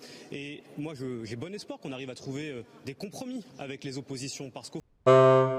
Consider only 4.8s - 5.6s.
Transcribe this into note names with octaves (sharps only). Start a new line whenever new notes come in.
C3